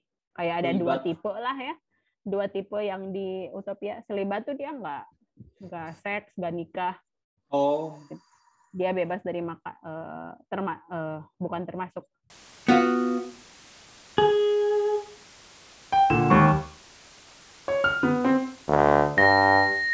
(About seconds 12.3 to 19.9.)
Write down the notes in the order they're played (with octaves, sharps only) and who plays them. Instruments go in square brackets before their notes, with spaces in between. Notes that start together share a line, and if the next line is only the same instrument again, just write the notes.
[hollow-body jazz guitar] B3 F4 F#4
[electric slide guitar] G#4
[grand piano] G5
A#2 D3 E7
D#2 G3 C#6
C#5
F6
B3
C4
[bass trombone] D2
[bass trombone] G2 [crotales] A#6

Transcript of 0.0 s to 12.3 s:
kayak ada selibat. dua tipe lah ya dua tipe yang di utopia selibat tuh dia nggak nggak seks nggak nikah oh dia bebas dari maka uh, terma uh, bukan termasuk